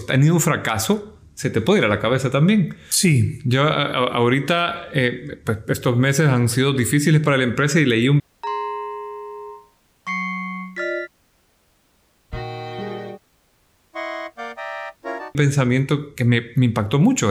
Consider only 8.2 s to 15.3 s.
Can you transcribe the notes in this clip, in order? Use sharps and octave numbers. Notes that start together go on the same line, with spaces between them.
G#4 A#5 C6
F#3 C#6 C7 C#7
F4 D5 D#5 F6 A6 B6
A#2 D#3 F#4 G5
G3 G#4
E4 D#5 F#5 C6 C#6
A#3 D5 F5 F#5 D6 G6
D5 E5 G5 A#5 D#6
C#4 E4 F4 A#4 C#5 A#5
D#4 F#4 D5 A5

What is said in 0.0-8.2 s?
tenido un fracaso, se te puede ir a la cabeza también. Sí. Yo ahorita, eh, pues, estos meses han sido difíciles para la empresa y leí un